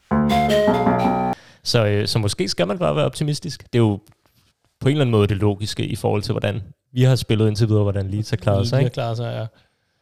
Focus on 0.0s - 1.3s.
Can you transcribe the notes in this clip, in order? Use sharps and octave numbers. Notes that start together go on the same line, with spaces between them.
D2
D2 F5
G#3 D#5
B1
F5
B1
G5
B1